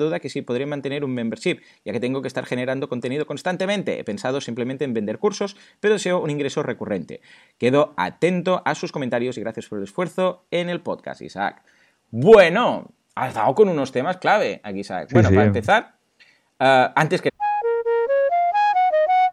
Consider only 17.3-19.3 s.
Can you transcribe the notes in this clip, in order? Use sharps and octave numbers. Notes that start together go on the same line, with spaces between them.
G#5
A#4
A#4
C#5
F5
G#5
F#5
D#5
F#5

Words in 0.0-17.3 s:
duda que si podría mantener un membership, ya que tengo que estar generando contenido constantemente. He pensado simplemente en vender cursos, pero deseo un ingreso recurrente. Quedo atento a sus comentarios y gracias por el esfuerzo en el podcast, Isaac. Bueno, has dado con unos temas clave aquí, Isaac. Bueno, para empezar, eh, antes que